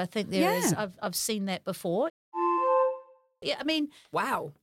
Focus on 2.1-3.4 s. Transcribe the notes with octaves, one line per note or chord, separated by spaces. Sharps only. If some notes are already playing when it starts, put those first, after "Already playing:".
F4 A5 C6
C5